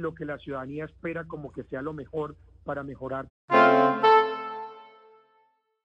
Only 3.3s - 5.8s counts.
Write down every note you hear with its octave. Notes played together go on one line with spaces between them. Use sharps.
C#3 A3 C4 F4
A4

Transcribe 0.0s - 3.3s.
lo que la ciudadanía espera como que sea lo mejor para mejorar,